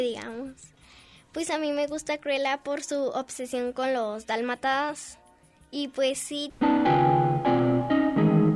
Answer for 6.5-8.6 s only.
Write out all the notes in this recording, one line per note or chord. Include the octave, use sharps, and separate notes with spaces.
B3 C#4 D#4 D5 A5
D#2 C#3 F4 B4 G5 G#5
B2 A3 C4 F4 D5 G#5
C#4 D#4 D#5
D#3 E3 G#3 A3 D#4 G#4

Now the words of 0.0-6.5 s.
digamos. Pues a mí me gusta Cruella por su obsesión con los dálmatas. Y pues sí,